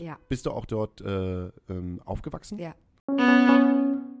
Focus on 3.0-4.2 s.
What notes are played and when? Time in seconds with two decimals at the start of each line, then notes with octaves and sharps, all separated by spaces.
3.09 C#4
3.18 B3
3.28 C#4
3.49 C#4